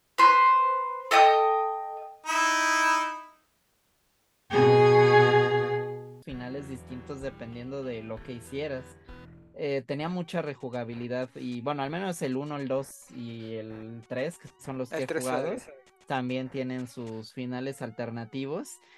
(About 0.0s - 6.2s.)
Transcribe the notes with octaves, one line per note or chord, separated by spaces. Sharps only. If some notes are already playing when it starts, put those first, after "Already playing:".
B4 C5
A4 D#5 G5 D#6
D#4 E4 B5
B2 G#4